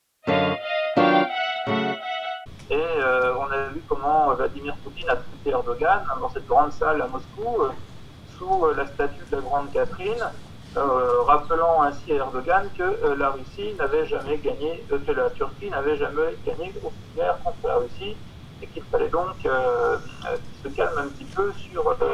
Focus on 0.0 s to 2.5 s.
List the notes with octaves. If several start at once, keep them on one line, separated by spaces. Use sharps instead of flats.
F#2 D3 F#3 D#5 F5
D#5 F5
D#3 F#3 B3 D4 F4 F5 G5
E5 F#5
C#3 F#3 A3 E5 F#5
E5 F#5